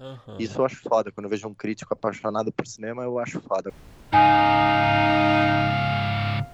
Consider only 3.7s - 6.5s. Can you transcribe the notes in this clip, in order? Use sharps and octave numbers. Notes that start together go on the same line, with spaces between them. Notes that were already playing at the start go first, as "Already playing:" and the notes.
G#2 C#3 D#4 F5 G#5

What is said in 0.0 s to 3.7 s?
Uhum. Isso eu acho foda. Quando eu vejo um crítico apaixonado por cinema, eu acho foda.